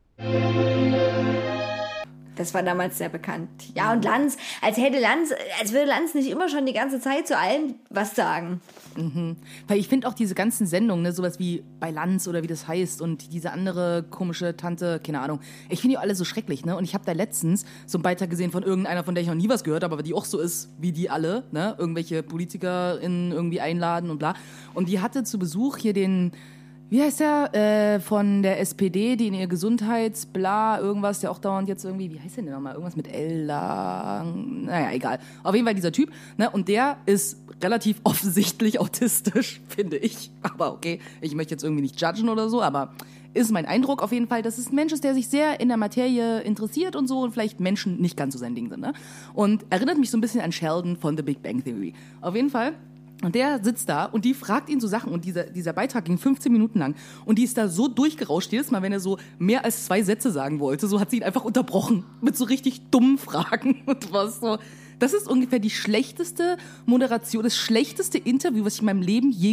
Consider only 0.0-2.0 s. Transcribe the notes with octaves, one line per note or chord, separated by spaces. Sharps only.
A2 C4 F4 C5
D#5 G#5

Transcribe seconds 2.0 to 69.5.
Das war damals sehr bekannt. Ja, und Lanz, als hätte Lanz, als würde Lanz nicht immer schon die ganze Zeit zu allen was sagen. Weil ich finde auch diese ganzen Sendungen, ne, sowas wie bei Lanz oder wie das heißt und diese andere komische Tante, keine Ahnung. Ich finde die alle so schrecklich, ne? Und ich habe da letztens so einen Beitrag gesehen von irgendeiner, von der ich noch nie was gehört habe, aber die auch so ist wie die alle, ne? Irgendwelche PolitikerInnen irgendwie einladen und bla. Und die hatte zu Besuch hier den Wie heißt der? Äh, von der SPD, die in ihr Gesundheitsbla, irgendwas, der auch dauernd jetzt irgendwie, wie heißt der denn nochmal? Irgendwas mit Ella. Naja, egal. Auf jeden Fall dieser Typ, ne? Und der ist relativ offensichtlich autistisch, finde ich. Aber okay, ich möchte jetzt irgendwie nicht judgen oder so, aber ist mein Eindruck auf jeden Fall, dass es ein Mensch ist, der sich sehr in der Materie interessiert und so und vielleicht Menschen nicht ganz so sein Ding sind. Ne? Und erinnert mich so ein bisschen an Sheldon von The Big Bang Theory. Auf jeden Fall. Und der sitzt da und die fragt ihn so Sachen und dieser, dieser Beitrag ging 15 Minuten lang und die ist da so durchgerauscht, jedes Mal, wenn er so mehr als zwei Sätze sagen wollte, so hat sie ihn einfach unterbrochen mit so richtig dummen Fragen und was so. Das ist ungefähr die schlechteste Moderation, das schlechteste Interview, was ich in meinem Leben je